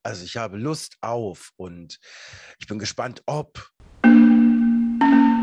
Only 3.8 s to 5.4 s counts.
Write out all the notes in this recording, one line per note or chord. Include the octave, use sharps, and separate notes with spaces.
A#3 D4
C#4
A#3